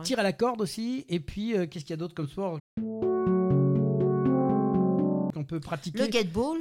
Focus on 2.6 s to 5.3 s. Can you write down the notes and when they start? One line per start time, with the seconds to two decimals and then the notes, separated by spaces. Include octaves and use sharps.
2.77 A3
3.02 F#4
3.27 F#3
3.50 C#3
3.75 A3
4.00 F#4
4.25 C4
4.49 G#3
4.74 F#3
4.99 D4